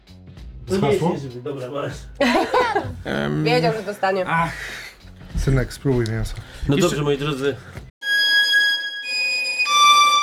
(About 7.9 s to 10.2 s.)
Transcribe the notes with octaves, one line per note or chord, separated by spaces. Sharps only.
G#6
D#7
D6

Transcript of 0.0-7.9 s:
Z hasło? nieżywy, dobra, masz. Wiedział, że dostanie. Synek, spróbuj mięso. No Jeszcze- dobrze, moi drodzy.